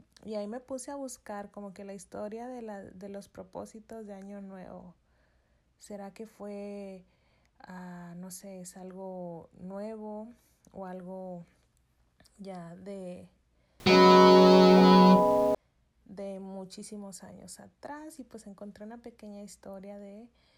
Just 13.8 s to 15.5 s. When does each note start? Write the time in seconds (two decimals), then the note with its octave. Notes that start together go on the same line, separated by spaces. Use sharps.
13.87 C#3 F#3 G#3 B3
14.77 C#3 G#3 B3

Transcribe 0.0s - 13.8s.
Y ahí me puse a buscar como que la historia de, la, de los propósitos de año nuevo ¿Será que fue, ah, no sé, es algo nuevo o algo ya de,